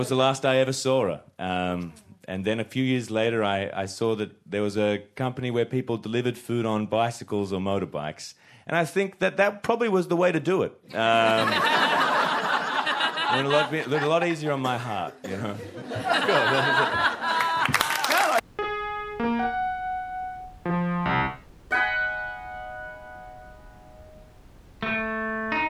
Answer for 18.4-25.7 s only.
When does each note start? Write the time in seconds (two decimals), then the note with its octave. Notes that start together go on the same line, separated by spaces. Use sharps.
18.59 G#4
19.20 A#3
19.39 F#5
20.65 F3
21.05 C2
21.71 D#5 F#5 G#5 B5
24.82 A3
25.52 D#4